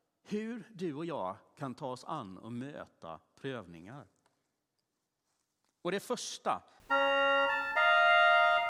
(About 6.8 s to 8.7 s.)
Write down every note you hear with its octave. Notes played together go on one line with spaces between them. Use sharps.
C#4 A#5
A5
D#5 F5 A#5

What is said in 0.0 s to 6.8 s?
hur du och jag kan ta oss an och möta prövningar. Och det första,